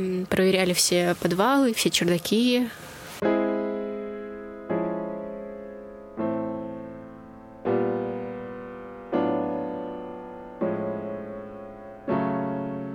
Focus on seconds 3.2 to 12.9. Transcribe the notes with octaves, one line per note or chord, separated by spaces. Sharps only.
G#3 C4 E4 G#4
F3 G#3 C#4 E4 G#4
A2 E3 A3 C4
A#2 G3 B3
A2 F#3 B3 D4 F4
A2 F3 G#3 C#4 E4
C#3 F#3 A3 C#4